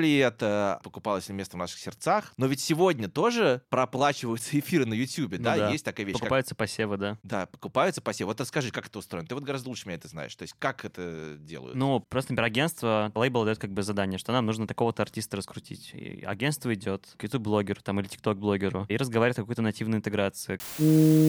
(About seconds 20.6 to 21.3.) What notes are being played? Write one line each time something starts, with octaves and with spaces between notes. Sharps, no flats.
D#3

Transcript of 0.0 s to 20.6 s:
ли это, покупалось ли место в наших сердцах, но ведь сегодня тоже проплачиваются эфиры на YouTube, ну, да? да, есть такая вещь, Покупаются посевы, да. Да, покупаются посевы. Вот расскажи, как это устроено? Ты вот гораздо лучше меня это знаешь. То есть как это делают? Ну, просто например, агентство, лейбл дает как бы задание, что нам нужно такого-то артиста раскрутить. И агентство идет к YouTube-блогеру там, или TikTok-блогеру и разговаривает о какой-то нативной интеграции.